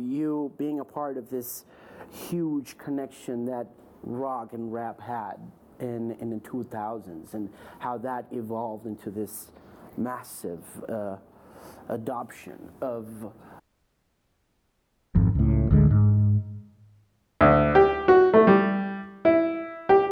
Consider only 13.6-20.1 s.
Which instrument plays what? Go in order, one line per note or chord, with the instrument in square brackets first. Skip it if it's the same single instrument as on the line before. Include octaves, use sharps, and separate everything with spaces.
[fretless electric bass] G#1 F2
C#2 A2
A1 D2 D3 G#3
G#2
[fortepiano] D2
G4
F#4
A3
G3
E4
G4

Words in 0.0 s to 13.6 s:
You being a part of this huge connection that rock and rap had in, in the 2000s and how that evolved into this massive uh, adoption of